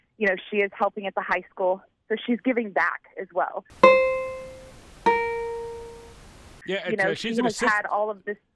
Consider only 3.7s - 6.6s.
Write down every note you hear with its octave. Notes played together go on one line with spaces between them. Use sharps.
C5
A#4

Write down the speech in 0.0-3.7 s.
you know, she is helping at the high school, so she's giving back as well.